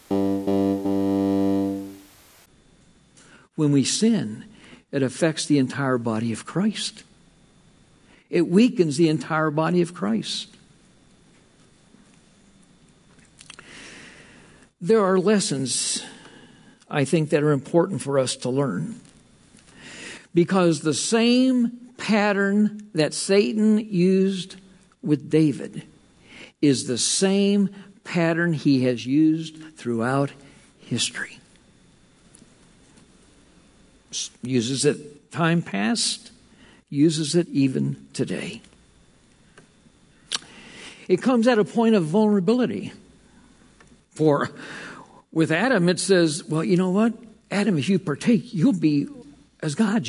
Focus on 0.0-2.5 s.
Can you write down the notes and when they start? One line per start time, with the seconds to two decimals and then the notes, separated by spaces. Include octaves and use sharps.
0.10 G2
0.47 G2
0.85 G2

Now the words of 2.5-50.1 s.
When we sin, it affects the entire body of Christ. It weakens the entire body of Christ. There are lessons, I think, that are important for us to learn. Because the same pattern that Satan used with David is the same pattern he has used throughout history. Uses it time past, uses it even today. It comes at a point of vulnerability. For with Adam, it says, well, you know what? Adam, if you partake, you'll be, as gods,